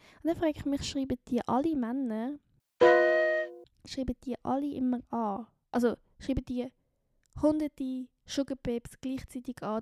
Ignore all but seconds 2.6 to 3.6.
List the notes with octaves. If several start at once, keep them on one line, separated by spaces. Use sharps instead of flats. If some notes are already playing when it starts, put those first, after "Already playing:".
F4 B4 D#5